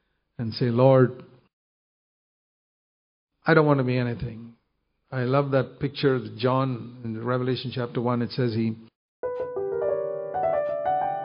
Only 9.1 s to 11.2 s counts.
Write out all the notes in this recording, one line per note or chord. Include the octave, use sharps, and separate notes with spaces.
B4
B4
G4
A#4
D5
C#5
F#5
E5
D5
E5
F#5
G5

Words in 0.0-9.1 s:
and say, Lord, I don't want to be anything. I love that picture of John in Revelation chapter 1. It says he